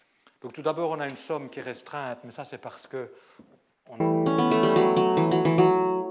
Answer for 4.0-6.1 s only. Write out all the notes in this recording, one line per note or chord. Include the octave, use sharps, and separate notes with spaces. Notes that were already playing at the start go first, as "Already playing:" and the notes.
Already playing: E3 G3 A3
C#4
B3
A3
G3
F#3
F#3
E3
F#3
E3
F#3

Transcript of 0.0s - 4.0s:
Donc tout d'abord, on a une somme qui est restreinte, mais ça, c'est parce qu'on